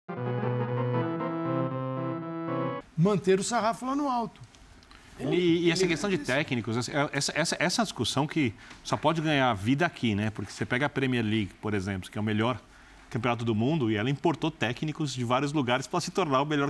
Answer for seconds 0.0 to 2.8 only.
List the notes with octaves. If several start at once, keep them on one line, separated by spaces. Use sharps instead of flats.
F3 G3
B2
F#3 G#3
G#3
B2 G3 A3
G#3 A#3
B2
A#3 C4
E3 A3 B3
E3 A#3 C4
C3
C3
E3
E3
C3 B3 C#4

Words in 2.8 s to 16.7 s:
manter o sarrafo lá no alto. E, e essa questão de técnicos, essa, essa, essa, essa discussão que só pode ganhar vida aqui, né? Porque você pega a Premier League, por exemplo, que é o melhor campeonato do mundo, e ela importou técnicos de vários lugares para se tornar o melhor